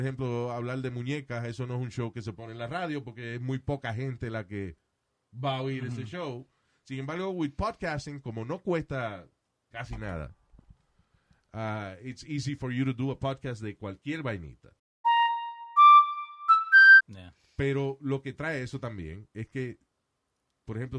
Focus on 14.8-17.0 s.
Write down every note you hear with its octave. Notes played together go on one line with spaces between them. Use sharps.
A#5
D6
E6
G6